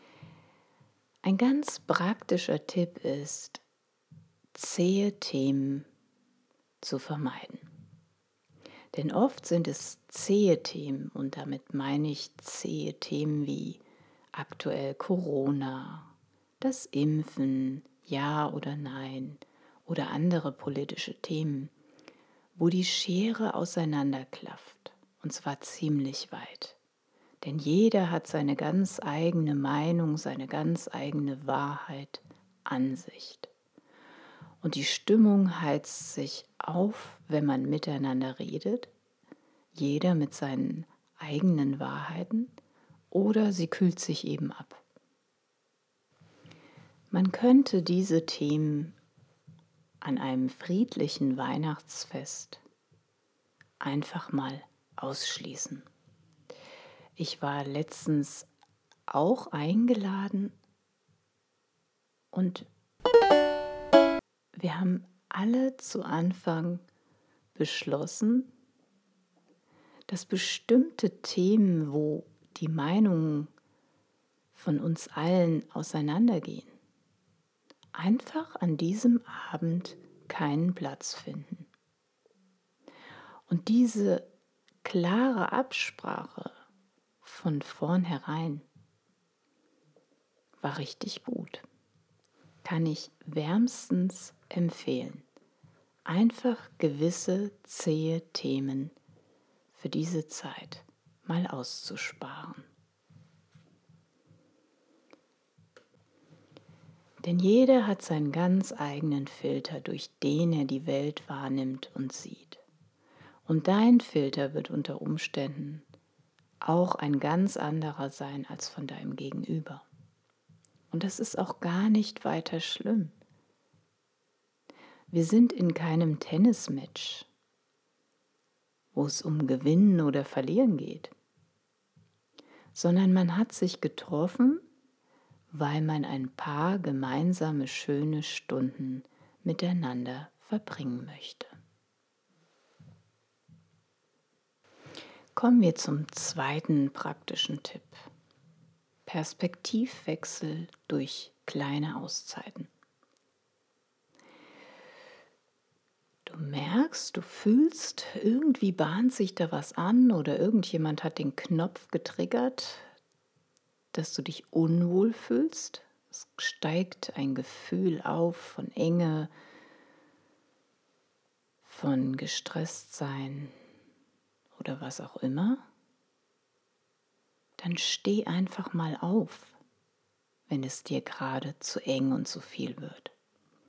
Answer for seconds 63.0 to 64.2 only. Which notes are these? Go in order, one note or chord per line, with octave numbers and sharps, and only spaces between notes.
B4
A#4
G4
D4 F#4
C#4 E4